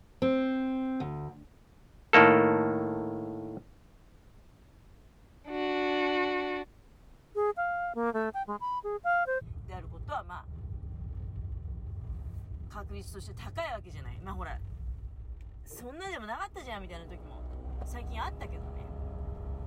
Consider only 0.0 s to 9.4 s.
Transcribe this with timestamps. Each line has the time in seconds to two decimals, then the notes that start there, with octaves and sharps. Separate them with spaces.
0.22 C4
1.00 D2
2.13 A2 D#3 A#3 A4
5.48 D4 F#4
7.35 G#4
7.57 F5
7.95 A#3
8.14 A3
8.34 G5
8.47 G#3
8.60 B5
8.84 G#4
9.04 F5
9.27 C5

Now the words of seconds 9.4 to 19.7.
であることはまあ確率として高いわけじゃない。まあほらそんなでもなかったじゃんみたいな時も最近あったけどね。